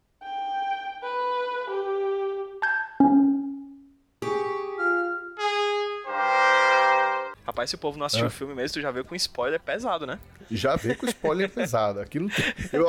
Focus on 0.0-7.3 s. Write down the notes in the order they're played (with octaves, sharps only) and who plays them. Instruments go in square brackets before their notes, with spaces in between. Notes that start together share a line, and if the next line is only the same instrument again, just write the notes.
[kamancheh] G5
B4
G4
[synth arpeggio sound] A5 G6 G#6
C#4
[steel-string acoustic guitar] G4 [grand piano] G#4 [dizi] C#6
[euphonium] F4 [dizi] F6
[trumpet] G#4
[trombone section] G2 G4 A#4 [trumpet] C5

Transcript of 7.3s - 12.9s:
Rapaz, se o povo não assistiu Ah. o filme mesmo, tu já veio com spoiler pesado, né? já vê com spoiler pesado. Aqui não tem- eu